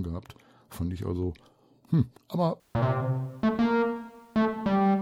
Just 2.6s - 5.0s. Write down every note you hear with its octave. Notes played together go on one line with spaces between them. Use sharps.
A#2
C3
A3
A#3
A3
G3